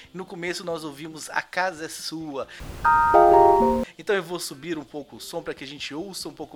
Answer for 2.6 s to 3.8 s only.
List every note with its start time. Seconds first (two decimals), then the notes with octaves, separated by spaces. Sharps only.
2.85 A#5 D#6 F6 G6
3.14 F4 G#4 D#5 F5 G5
3.32 G4 A#5
3.60 A#3 C5